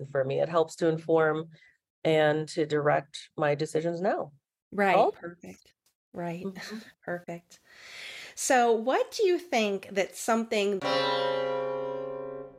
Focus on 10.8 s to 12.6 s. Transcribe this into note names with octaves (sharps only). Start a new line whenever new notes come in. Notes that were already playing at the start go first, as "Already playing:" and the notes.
C#3 G3 C4